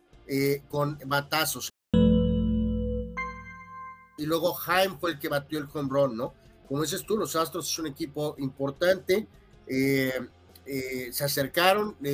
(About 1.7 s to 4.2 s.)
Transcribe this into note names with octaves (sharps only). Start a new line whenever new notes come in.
A#1 G2 F3 A3 B4
C6 G6 C7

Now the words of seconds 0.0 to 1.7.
eh, con batazos.